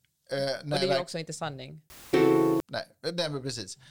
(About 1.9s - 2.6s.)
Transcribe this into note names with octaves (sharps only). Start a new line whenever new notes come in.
C#3 E3 C4 F#4 A4